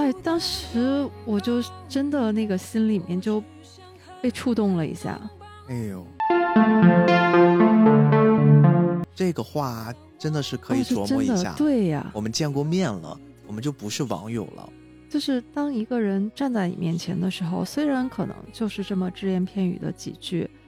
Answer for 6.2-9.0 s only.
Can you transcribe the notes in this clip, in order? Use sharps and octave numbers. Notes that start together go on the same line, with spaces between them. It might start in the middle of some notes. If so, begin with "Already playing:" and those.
Already playing: A5
F4
A3
F3
F4
F3
A3
D3
A3
D3
F3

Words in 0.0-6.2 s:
哎，当时我就真的那个心里面就被触动了一下。哎呦，